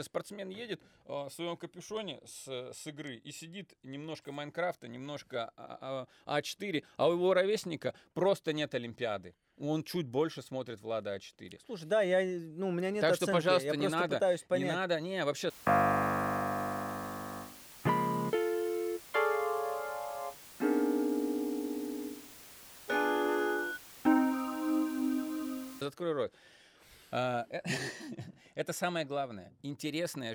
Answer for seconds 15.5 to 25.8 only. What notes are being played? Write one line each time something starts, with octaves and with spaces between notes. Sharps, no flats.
G1 F5
C#3 F3 G#3 A#3 B5
F4 A4
G#4 A4 C#5 D5 F5 C6
B3 C4 D4 D#4 G#4 A#4
B3 D4 F4 G#4 G#5 F#6
C4 D#4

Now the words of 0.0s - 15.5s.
спортсмен едет э, в своем капюшоне с, с игры и сидит немножко Майнкрафта, немножко а, а, А4, а у его ровесника просто нет Олимпиады. Он чуть больше смотрит Влада А4. Слушай, да, я, ну, у меня нет Так что, оценки, пожалуйста, я не надо, не надо, не, вообще